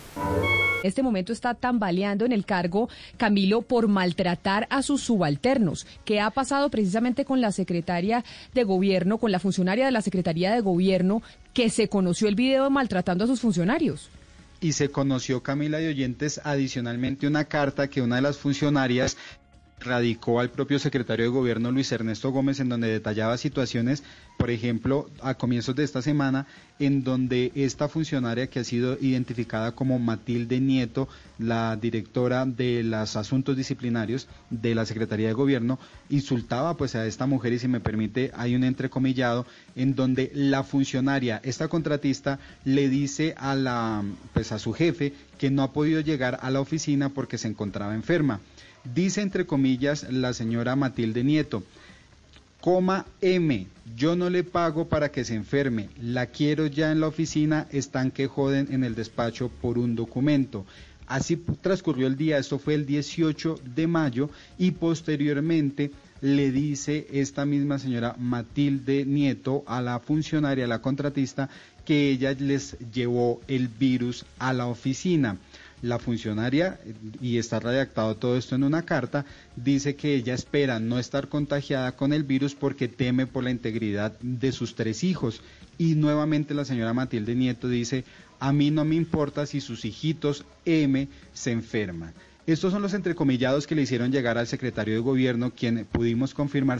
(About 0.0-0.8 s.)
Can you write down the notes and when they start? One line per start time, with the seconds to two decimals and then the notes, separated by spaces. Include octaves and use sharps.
0.16 E2 G2
0.31 A4 C5
0.43 F4 A#4 C#6
0.61 F6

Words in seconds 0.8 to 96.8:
este momento está tambaleando en el cargo, Camilo, por maltratar a sus subalternos. ¿Qué ha pasado precisamente con la secretaria de Gobierno, con la funcionaria de la Secretaría de Gobierno, que se conoció el video maltratando a sus funcionarios? y se conoció Camila de Oyentes adicionalmente una carta que una de las funcionarias radicó al propio secretario de gobierno Luis Ernesto Gómez en donde detallaba situaciones, por ejemplo, a comienzos de esta semana, en donde esta funcionaria que ha sido identificada como Matilde Nieto, la directora de los asuntos disciplinarios de la Secretaría de Gobierno, insultaba pues a esta mujer y si me permite hay un entrecomillado en donde la funcionaria, esta contratista, le dice a la pues a su jefe que no ha podido llegar a la oficina porque se encontraba enferma. Dice entre comillas la señora Matilde Nieto, coma M, yo no le pago para que se enferme, la quiero ya en la oficina, están que joden en el despacho por un documento. Así transcurrió el día, esto fue el 18 de mayo y posteriormente le dice esta misma señora Matilde Nieto a la funcionaria, a la contratista, que ella les llevó el virus a la oficina la funcionaria, y está redactado todo esto en una carta, dice que ella espera no estar contagiada con el virus porque teme por la integridad de sus tres hijos. Y nuevamente la señora Matilde Nieto dice, a mí no me importa si sus hijitos M se enferman. Estos son los entrecomillados que le hicieron llegar al secretario de gobierno, quien pudimos confirmar